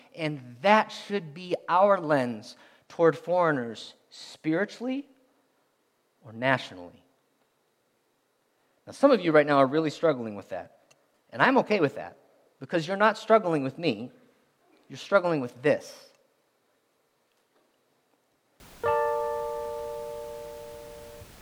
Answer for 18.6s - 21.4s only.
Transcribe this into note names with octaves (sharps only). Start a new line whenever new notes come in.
A#4 D5 A5